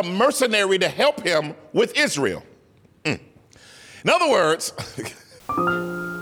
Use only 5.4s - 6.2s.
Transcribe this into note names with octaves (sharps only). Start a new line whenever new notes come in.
D6
F3 D#6
F6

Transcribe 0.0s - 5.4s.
a mercenary to help him with Israel. Mm. In other words,